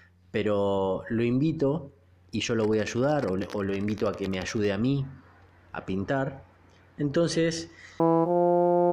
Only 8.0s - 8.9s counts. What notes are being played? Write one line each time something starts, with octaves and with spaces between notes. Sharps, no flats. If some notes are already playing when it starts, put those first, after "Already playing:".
Already playing: E3
F3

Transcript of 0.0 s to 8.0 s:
pero lo invito y yo lo voy a ayudar o, lo invito a que me ayude a mí a pintar. Entonces